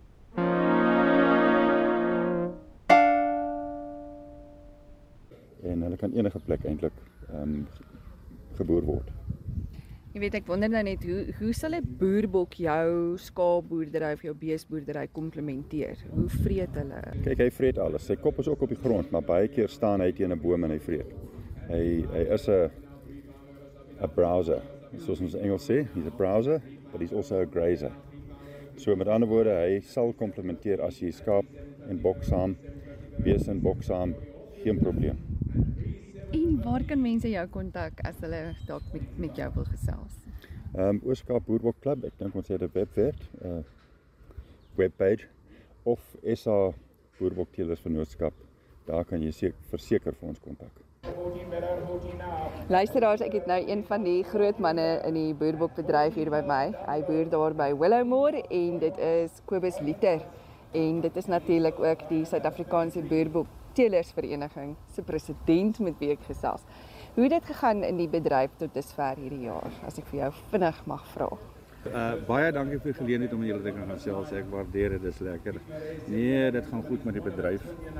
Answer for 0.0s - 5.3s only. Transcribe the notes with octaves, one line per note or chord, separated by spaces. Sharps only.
F3 A#3 C#4 D#4
D4 F5 F#5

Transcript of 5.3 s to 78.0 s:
en hulle kan enige plek eintlik ehm um, geboer word. Jy weet ek wonder nou net hoe hoe sal 'n boerbok jou skaapboerdery of jou beesboerdery komplementeer? Hoe vreet hulle? Kyk, hy vreet alles. Sy kop is ook op die grond, maar baie keer staan hy teen 'n boom en hy vreet. Hy hy is 'n 'n browser. Soos ons Engels sê, he's a browser, but he's also a grazer. So met ander woorde, hy sal komplementeer as jy skaap en bok saam, bees en bok saam, geen probleem. En waar kan mense jou kontak as hulle dalk met met jou wil gesels? Ehm um, Ooskaap Boerbok Klub, ek dink ons het 'n webwerf, 'n uh, webpage of SA Boerbok Teelers Vennootskap. Daar kan jy seker verseker vir ons kontak. Luisteraars, ek het nou een van die groot manne in die boerbokbedryf hier by my. Hy boer daar by Willowmore en dit is Kobus Liter en dit is natuurlik ook die Suid-Afrikaanse boerbok teelersvereniging se president met wie ek gesels. Hoe het dit gegaan in die bedryf tot dusver hierdie jaar as ek vir jou vinnig mag vra? Uh baie dankie vir die geleentheid om julle te kan gesels. Ek waardeer dit, dis lekker. Nee, dit gaan goed met die bedryf.